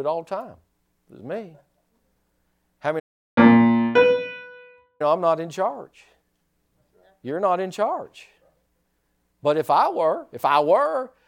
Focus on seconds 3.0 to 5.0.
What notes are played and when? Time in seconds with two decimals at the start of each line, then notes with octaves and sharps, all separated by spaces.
3.37 A#2
3.95 B4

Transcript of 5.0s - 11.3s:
know I'm not in charge? You're not in charge. But if I were, if I were,